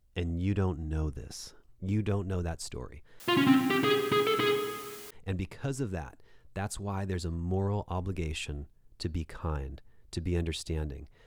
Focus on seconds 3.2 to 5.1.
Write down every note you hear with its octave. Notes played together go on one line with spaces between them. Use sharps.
F4
C#4
C4
G4
G#4
G#4
A4
G#4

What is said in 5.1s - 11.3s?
And because of that, that's why there's a moral obligation to be kind, to be understanding,